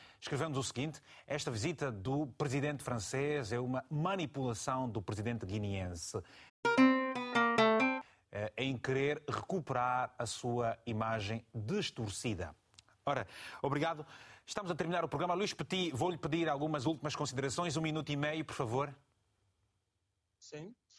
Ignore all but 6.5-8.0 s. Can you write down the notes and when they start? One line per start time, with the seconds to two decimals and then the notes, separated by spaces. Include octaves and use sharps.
6.65 A#4
6.78 C4
7.15 B3
7.35 A#3
7.58 A3
7.80 C4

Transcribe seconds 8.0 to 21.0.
eh, em querer recuperar a sua imagem distorcida. Ora, obrigado. Estamos a terminar o programa. Luís Petit, vou-lhe pedir algumas últimas considerações, um minuto e meio, por favor. Sim.